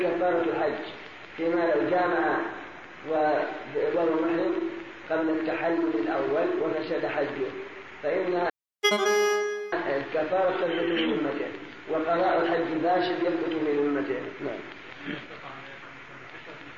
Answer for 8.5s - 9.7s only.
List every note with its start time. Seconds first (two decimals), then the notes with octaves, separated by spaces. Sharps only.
8.84 G#4
8.91 G#3
8.98 G4
9.05 G#4